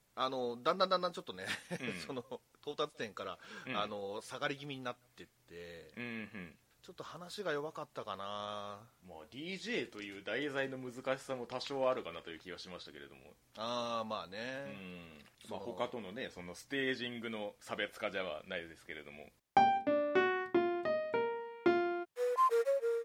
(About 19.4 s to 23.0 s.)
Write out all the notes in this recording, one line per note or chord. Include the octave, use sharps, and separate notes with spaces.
G5
D4
F#4
F4
D#5
A#4
F4
B4
C6
A#4
C#5
A#4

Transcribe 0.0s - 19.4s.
あのだんだんだんだんちょっとね、うん。その到達点から、うん。あの下がり気味になってって、うんうん。ちょっと話が弱かったかな。まあ DJ という題材の難しさも多少あるかなという気がしましたけれども。ああまあうね、んまあ他とのねそのステージングの差別化じゃないですけれども。